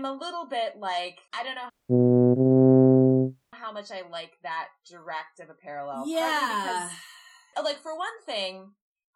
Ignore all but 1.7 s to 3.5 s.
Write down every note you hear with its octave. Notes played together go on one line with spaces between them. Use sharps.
B2
C3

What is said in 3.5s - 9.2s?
how much I like that direct of a parallel. Yeah. Because, like, for one thing,